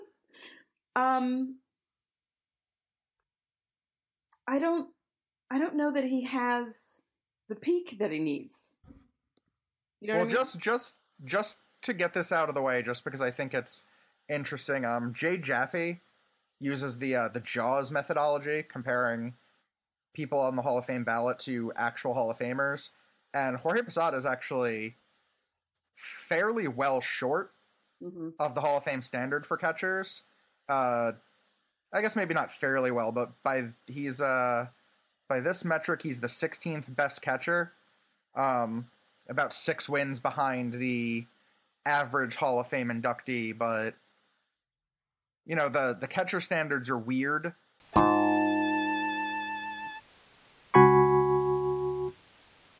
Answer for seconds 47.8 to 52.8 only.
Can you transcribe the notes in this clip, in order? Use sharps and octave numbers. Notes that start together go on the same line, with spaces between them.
G#2 D#4 F4 A5
C#2 F#4 G#5 B5 C#6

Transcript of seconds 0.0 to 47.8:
Um, I don't. I don't know that he has the peak that he needs. You know well, I mean? just just just to get this out of the way, just because I think it's interesting. Um, Jay Jaffe uses the uh, the JAWS methodology, comparing people on the Hall of Fame ballot to actual Hall of Famers, and Jorge Posada is actually fairly well short hmm of the Hall of Fame standard for catchers. Uh, I guess maybe not fairly well, but by he's uh by this metric he's the 16th best catcher. Um, about six wins behind the average Hall of Fame inductee, but you know the the catcher standards are weird.